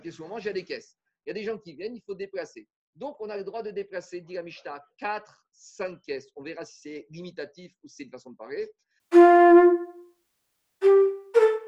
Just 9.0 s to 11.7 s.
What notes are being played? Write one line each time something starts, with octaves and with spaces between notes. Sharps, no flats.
F4
G4
A#4
A4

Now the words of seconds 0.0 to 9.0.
pièce où on mange, il y a des caisses. Il y a des gens qui viennent, il faut déplacer. Donc, on a le droit de déplacer, dit la Mishnah, 4, 5 caisses. On verra si c'est limitatif ou si c'est une façon de parler.